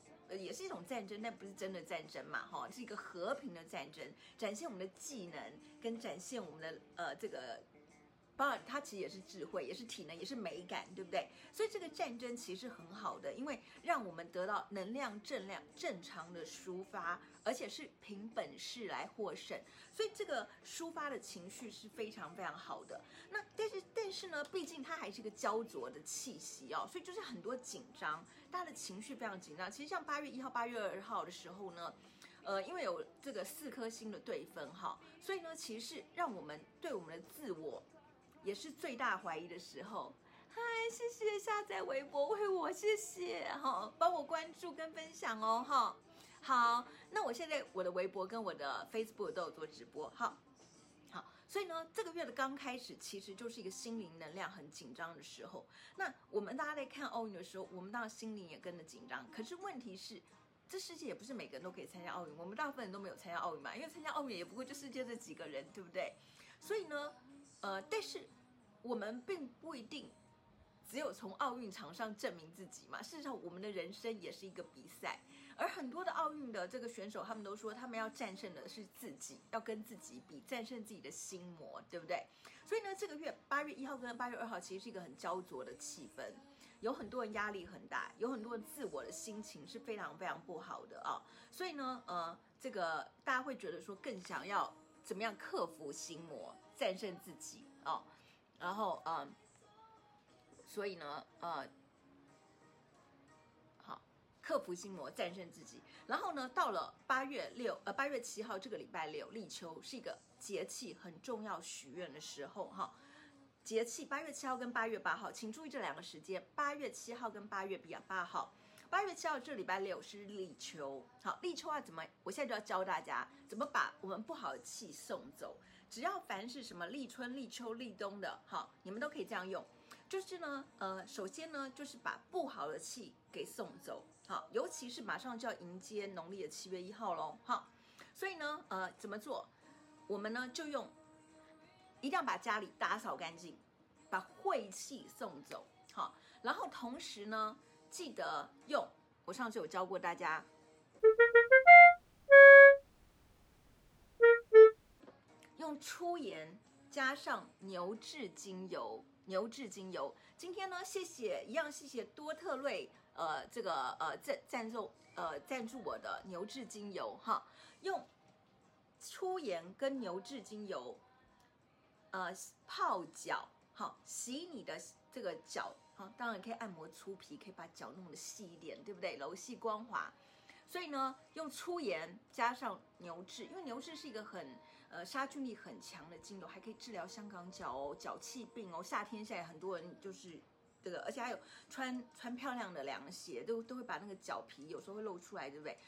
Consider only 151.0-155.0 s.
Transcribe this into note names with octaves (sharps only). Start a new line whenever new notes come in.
A4
A#4
A#4
C5
F5
C#5
A#4
A4